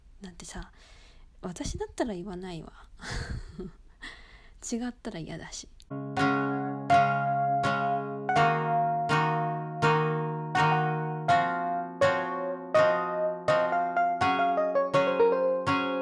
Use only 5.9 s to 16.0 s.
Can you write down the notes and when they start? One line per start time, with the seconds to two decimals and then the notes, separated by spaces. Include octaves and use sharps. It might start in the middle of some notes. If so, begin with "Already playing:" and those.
Already playing: C#3 G#3 C#4
6.17 C#3 G#3 C#4 F#5
6.90 C#3 G#3 C#4 F5
7.63 C#3 G#3 C#4
8.29 F#5
8.36 D#3 A#3 D#4 F#4 F5
9.09 D#3 A#3 D#4 F#4
9.82 D#3 A#3 D#4 F#4
10.55 D#3 A#3 D#4 F#4 F#5
10.72 F#5
11.28 F3 C4 F#4 F5
12.01 F3 C4 F#4 C#5
12.74 F3 C4 F#4 D#5
13.48 F3 C4 F#4 D#5
13.72 F5
13.97 F5
14.21 F#3 C#4 G#4 F#5
14.39 F5
14.57 D#5
14.75 C#5
14.94 F#3 C#4 G#4 C#5
15.07 C5
15.20 A#4
15.32 C5
15.67 F#3 C#4 G#4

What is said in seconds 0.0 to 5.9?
なんてさ私だったら言わないわ。違ったら嫌だし。